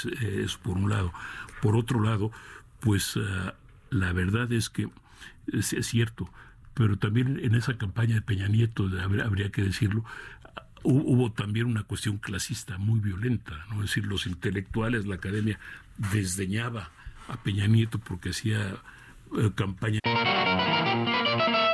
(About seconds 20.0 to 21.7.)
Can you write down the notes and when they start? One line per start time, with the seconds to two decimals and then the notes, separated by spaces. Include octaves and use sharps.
20.06 A#2 A#4
20.16 A#4
20.26 G3 A#3 F#4
20.36 F#4
20.46 F#2 A#4
20.59 B4
20.66 E3 A#3
20.73 A#4
20.86 A#2 G4
21.07 A#3
21.14 B4
21.26 A#2 D5
21.40 E5
21.47 A#3
21.54 E5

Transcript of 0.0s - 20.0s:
es por un lado. Por otro lado, pues ah, la verdad es que es, cierto, pero también en esa campaña de Peña Nieto, habría, que decirlo, hubo también una cuestión clasista muy violenta, ¿no? Es decir, los intelectuales, la academia desdeñaba a Peña Nieto porque hacía eh, campaña